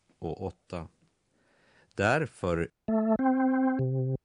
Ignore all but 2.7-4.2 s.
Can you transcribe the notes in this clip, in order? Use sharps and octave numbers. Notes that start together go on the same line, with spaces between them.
A3
C4
C3